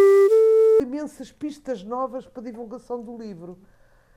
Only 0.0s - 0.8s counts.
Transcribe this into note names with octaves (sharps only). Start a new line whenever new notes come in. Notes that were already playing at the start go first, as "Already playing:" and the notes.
Already playing: G4
A4